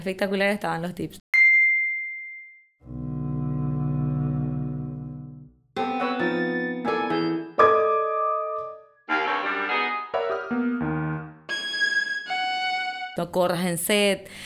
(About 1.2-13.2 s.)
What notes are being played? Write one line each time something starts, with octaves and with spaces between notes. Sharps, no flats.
C7
B1 D3
B3 C4 G4 A4
B4 C#5 F#5 E6
F3 D#4 A6
A#3 E4 A4 D5 G#5
E3 G#4 G6
A4 D5 D#5 D6 D#6 G#6
D#2 F5
G2 C3 G4 A4 A#4 C#5
F#2 G3 D4
B3 D#4 F#4 G#4
A#4 C#5 D5 E5 F#5 B5
G4 D#6 F6
A#3 B3
D#2 D#3
G#6
F#5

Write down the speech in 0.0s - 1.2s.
Espectaculares estaban los tips.